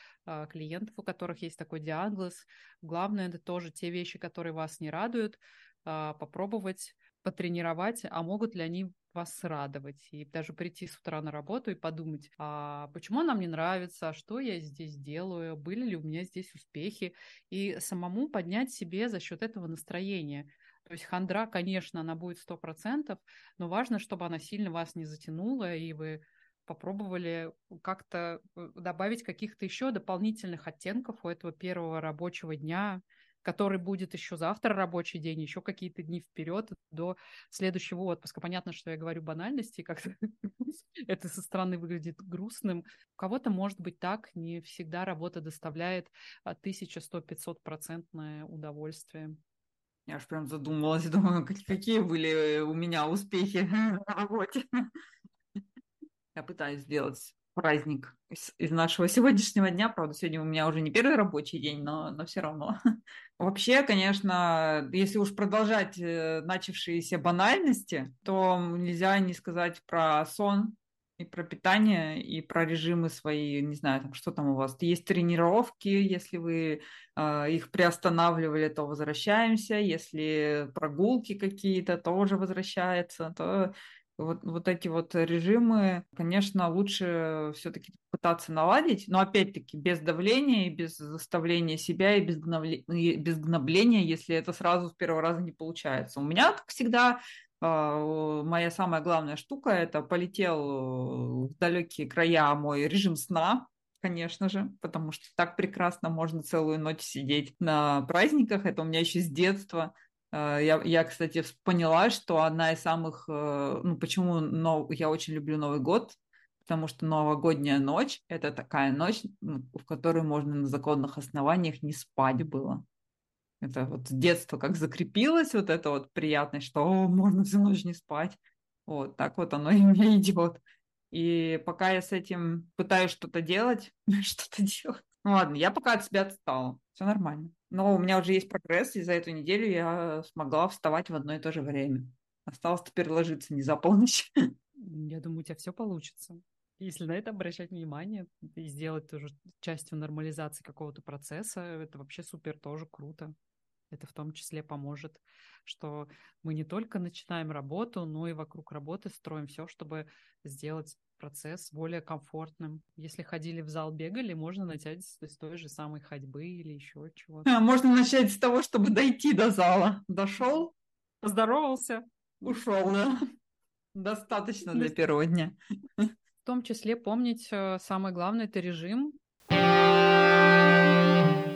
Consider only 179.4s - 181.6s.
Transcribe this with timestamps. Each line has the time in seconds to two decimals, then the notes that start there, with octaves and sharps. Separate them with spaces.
179.51 F3 D4 G4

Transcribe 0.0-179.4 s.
а, клиентов, у которых есть такой диагноз, главное это тоже те вещи, которые вас не радуют, попробовать потренировать, а могут ли они вас радовать. И даже прийти с утра на работу и подумать, а почему нам не нравится, а что я здесь делаю, были ли у меня здесь успехи, и самому поднять себе за счет этого настроение. То есть хандра, конечно, она будет сто процентов, но важно, чтобы она сильно вас не затянула, и вы попробовали как-то э, добавить каких-то еще дополнительных оттенков у этого первого рабочего дня, который будет еще завтра рабочий день, еще какие-то дни вперед до следующего отпуска. Понятно, что я говорю банальности, как это со стороны выглядит грустным. У кого-то может быть так, не всегда работа доставляет 1100-500 процентное удовольствие. Я аж прям задумалась, думаю, какие были у меня успехи на работе. Я пытаюсь сделать праздник из, из нашего сегодняшнего дня. Правда, сегодня у меня уже не первый рабочий день, но, но все равно. Вообще, конечно, если уж продолжать э, начавшиеся банальности, то нельзя не сказать про сон и про питание, и про режимы свои, не знаю, там, что там у вас. Есть тренировки, если вы э, их приостанавливали, то возвращаемся, если прогулки какие-то, тоже возвращается, то вот, вот эти вот режимы, конечно, лучше все-таки пытаться наладить, но опять-таки без давления и без заставления себя и без, гновле... без гнобления, если это сразу с первого раза не получается. У меня, как всегда, а, моя самая главная штука– это полетел в далекие края мой режим сна, конечно же, потому что так прекрасно можно целую ночь сидеть на праздниках. Это у меня еще с детства. Э, я, я, кстати, поняла, что одна из самых, э, ну, почему но, я очень люблю Новый год, потому что новогодняя ночь– это такая ночь, ну, в которой можно на законных основаниях не спать было. Это вот с детства как закрепилось вот это вот приятность, что О, можно всю ночь не спать. Вот так вот оно и мне идет. И пока я с этим пытаюсь что-то делать, что-то делать. Ну ладно, я пока от себя отстала. Все нормально. Но у меня уже есть прогресс, и за эту неделю я смогла вставать в одно и то же время. Осталось теперь ложиться не за полночь. Я думаю, у тебя все получится. Если на это обращать внимание и сделать тоже частью нормализации какого-то процесса, это вообще супер, тоже круто. Это в том числе поможет, что мы не только начинаем работу, но и вокруг работы строим все, чтобы сделать процесс более комфортным. Если ходили в зал, бегали, можно начать с, с той же самой ходьбы или еще чего-то. А, можно начать с того, чтобы дойти до зала. Дошел, поздоровался, ушел, да. Достаточно для первого дня. В том числе помнить э, самое главное это режим.